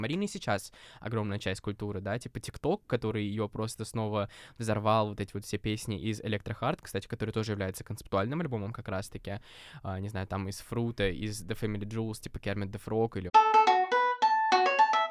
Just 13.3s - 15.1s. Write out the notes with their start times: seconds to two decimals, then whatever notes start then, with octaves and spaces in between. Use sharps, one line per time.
13.34 A4
13.54 A4
13.67 F#4
13.92 B4
14.22 A5
14.52 F#4
14.66 C#5
14.79 A5
14.93 E5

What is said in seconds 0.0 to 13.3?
Марина и сейчас огромная часть культуры, да, типа ТикТок, который ее просто снова взорвал, вот эти вот все песни из Электрохард, кстати, который тоже является концептуальным альбомом как раз-таки, а, не знаю, там из Фрута, из The Family Jewels, типа Kermit the Frog или